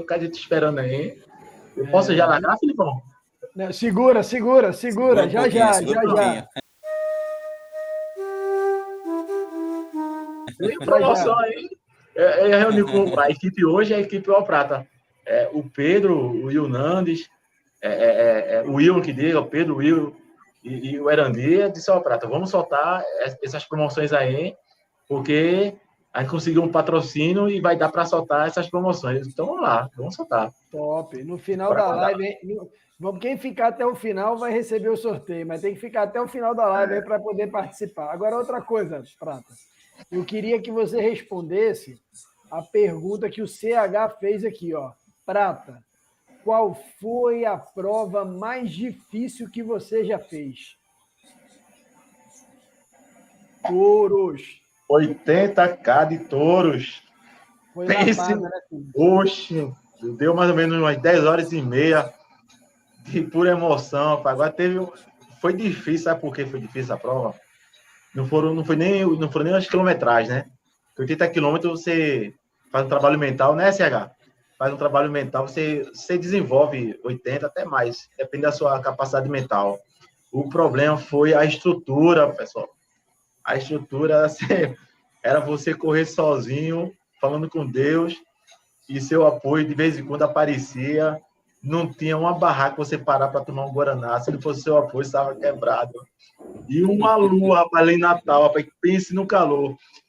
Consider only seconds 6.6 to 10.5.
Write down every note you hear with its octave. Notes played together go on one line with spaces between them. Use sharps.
D#5
D#5
G4
E4
G4
E4
D#4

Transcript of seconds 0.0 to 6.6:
um bocado de esperando aí. Eu posso é... já largar, Filipão? Segura, segura, segura, já, já, já, já.